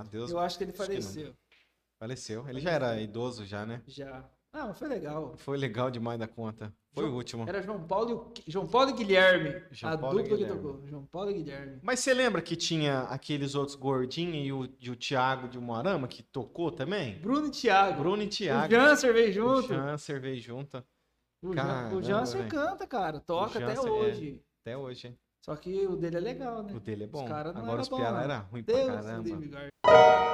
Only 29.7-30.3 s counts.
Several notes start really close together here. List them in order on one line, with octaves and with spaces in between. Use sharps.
B5 D#5 A#4 F#5